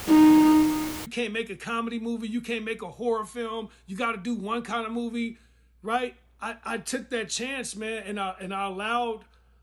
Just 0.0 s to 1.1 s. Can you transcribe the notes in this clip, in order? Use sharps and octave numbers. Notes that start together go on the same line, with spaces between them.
D#4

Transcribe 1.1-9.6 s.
can't make a comedy movie. You can't make a horror film. You got to do one kind of movie, right? I, I took that chance, man, and I and I allowed